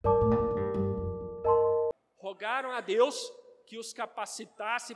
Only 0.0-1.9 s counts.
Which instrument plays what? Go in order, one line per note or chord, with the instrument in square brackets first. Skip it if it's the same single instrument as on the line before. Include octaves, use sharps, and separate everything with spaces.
[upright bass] G2 [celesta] A#4 D5 A5 D6
[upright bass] A2
A#2
A2
A2
G2
G2
F2
F2
[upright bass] G2 [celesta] A#4 D#5 A5 C6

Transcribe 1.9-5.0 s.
Rogaram a Deus que os capacitasse